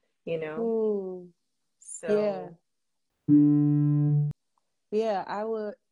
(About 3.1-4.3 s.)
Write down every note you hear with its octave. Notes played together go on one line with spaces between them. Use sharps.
D3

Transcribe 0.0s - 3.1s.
you know? Ooh. So, yeah.